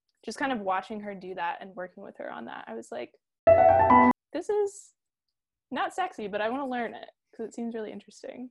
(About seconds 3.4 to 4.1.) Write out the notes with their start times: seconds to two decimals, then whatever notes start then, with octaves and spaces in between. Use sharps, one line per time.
3.47 E5
3.58 F#5
3.69 G5
3.79 A5
3.90 B3 B5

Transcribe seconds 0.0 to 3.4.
just kind of watching her do that and working with her on that, I was like,